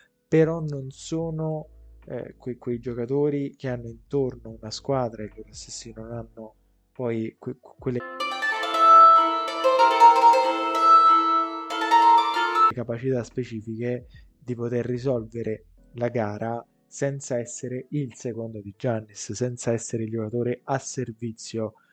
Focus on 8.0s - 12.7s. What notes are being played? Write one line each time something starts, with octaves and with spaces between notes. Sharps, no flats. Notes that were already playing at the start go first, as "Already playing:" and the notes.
Already playing: C4 F4
D5
G5
A5
C4 E4 A4
F5
E5
A#3 E4 A4
D5
C5
A3 E4 G4 A#4
A4
A#4
C5
A#4
C5
A#3 E4 A4
E5
A#3 E4 A4
A#3 E4 A4 F5
A5
A#5
C6
D6
A#3 F4 A4 F6
E6